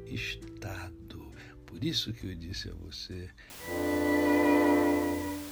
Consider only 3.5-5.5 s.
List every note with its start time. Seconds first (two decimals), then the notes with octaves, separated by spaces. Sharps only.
3.64 F2 D4 B4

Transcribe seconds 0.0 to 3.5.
estado. Por isso que eu disse a você